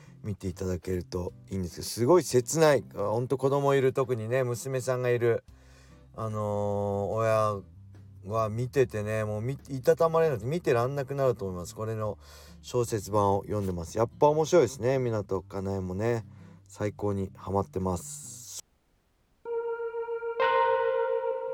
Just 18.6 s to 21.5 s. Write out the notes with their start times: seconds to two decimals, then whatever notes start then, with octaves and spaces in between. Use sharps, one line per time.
19.45 A#4
20.40 C5 A#5 F#6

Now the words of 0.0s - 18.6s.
見ていただけるといいんですけどすごい切ない。ほんと子供いる特にね娘さんがいる。あのー親は見ててねもういたたまれなくて見てらんなくなると思います。これの小説版を読んでます。やっぱ面白いですね湊かなえもね。最高にハマってます。